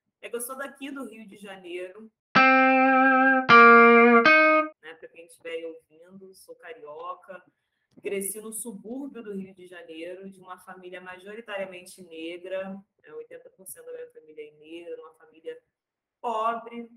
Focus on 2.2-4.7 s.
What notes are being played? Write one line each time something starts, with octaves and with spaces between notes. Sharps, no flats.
C4
A#3
D#4